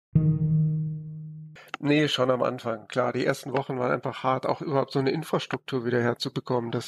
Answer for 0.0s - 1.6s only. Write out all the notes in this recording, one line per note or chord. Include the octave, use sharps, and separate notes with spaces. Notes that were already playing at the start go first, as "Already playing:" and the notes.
D#3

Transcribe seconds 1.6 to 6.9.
nee, schon am Anfang. Klar, die ersten Wochen waren einfach hart, auch überhaupt so eine Infrastruktur wieder herzubekommen, dass